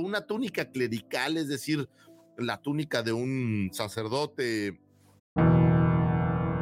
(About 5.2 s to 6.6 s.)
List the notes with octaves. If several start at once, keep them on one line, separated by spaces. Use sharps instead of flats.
F#1 E2 B2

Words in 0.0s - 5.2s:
una túnica clerical, es decir, la túnica de un sacerdote